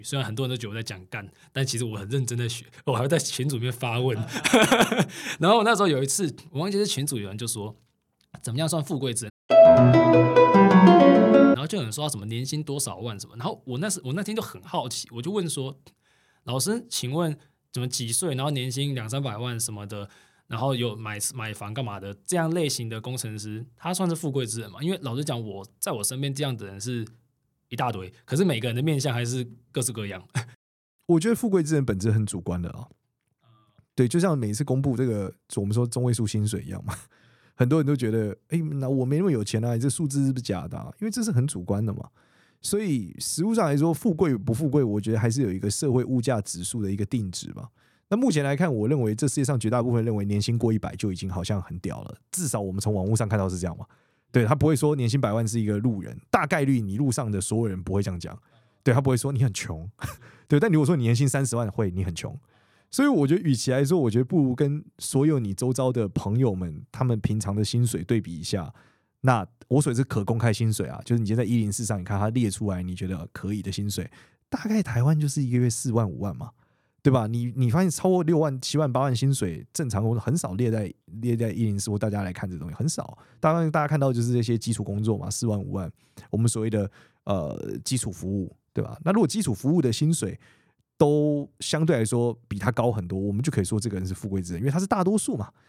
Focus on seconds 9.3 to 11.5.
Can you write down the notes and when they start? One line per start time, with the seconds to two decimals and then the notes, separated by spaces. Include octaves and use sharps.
9.51 E5
9.65 E2
9.77 B2
9.94 E4
10.13 B4
10.36 B4
10.54 G3
10.71 F#3
10.87 F4
11.00 C#4
11.15 A3
11.34 C#4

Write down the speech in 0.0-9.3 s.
虽然很多人都觉得我在讲干，但其实我很认真的学，我还会在群组里面发问。然后那时候有一次，我忘记是群组有人就说。怎么样算富贵之人？